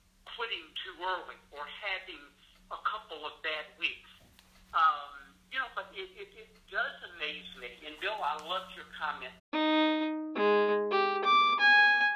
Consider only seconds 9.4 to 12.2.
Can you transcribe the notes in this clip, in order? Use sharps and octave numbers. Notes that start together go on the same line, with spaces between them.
D#4
G#3
G4
D6
G#5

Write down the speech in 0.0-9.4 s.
quitting too early or having a couple of bad weeks. Um, you know, but it, it, it does amaze me. And Bill, I loved your comment.